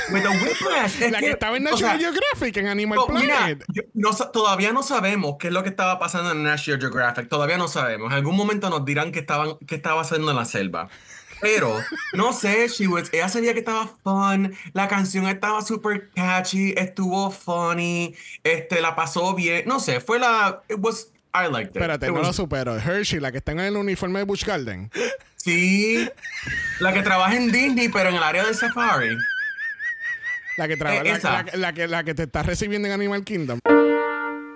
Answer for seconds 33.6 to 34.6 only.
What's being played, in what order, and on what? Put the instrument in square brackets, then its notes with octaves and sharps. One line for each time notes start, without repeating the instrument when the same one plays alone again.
[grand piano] D4 A#4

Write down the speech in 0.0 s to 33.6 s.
with the whiplash, La que estaba en National o sea, Geographic, en Animal no, mira, Planet. yo- no todavía no sabemos qué es lo que estaba pasando en National Geographic. Todavía no sabemos. En algún momento nos dirán que estaban que estaba haciendo en la selva. Pero, no sé, she was, ella sabía que estaba fun, la canción estaba super catchy, estuvo funny, este, la pasó bien, no sé, fue la, it was, I liked it. Espérate, It no was- lo supero. Hershey, la que está en el uniforme de Busch Garden. Sí, la que trabaja en Disney, pero en el área del safari. La que, traba- Eh, la, esa. la- la que, la que te está recibiendo en Animal Kingdom.